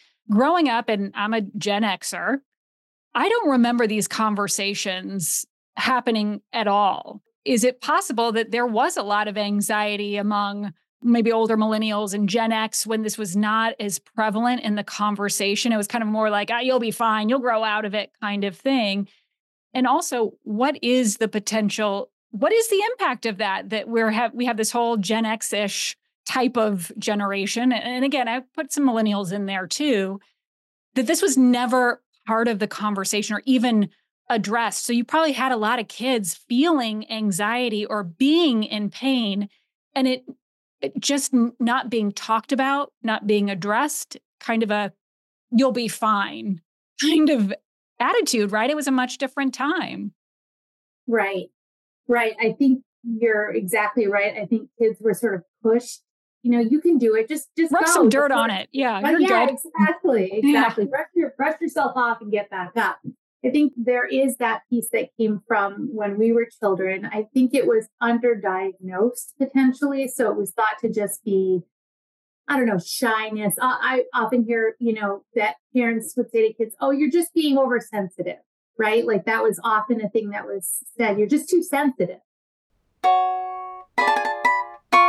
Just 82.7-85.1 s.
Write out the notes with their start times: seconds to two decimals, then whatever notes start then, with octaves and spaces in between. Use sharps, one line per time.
83.04 F#4 C#5
83.98 F4 G#4 D5 B5
84.07 A5
84.16 G#5
84.25 A5
84.45 B5
84.92 F4 C#6